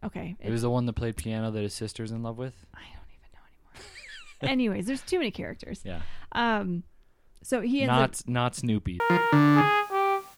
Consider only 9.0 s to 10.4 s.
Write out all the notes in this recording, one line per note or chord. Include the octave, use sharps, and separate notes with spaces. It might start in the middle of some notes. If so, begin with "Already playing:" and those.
Already playing: A#4
F3
D3
G#4
G4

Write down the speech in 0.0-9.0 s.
Okay, It was the one that played piano that his sister's in love with. I don't even know anymore. Anyways, there's too many characters. Yeah. Um, so he ends not up, not Snoopy.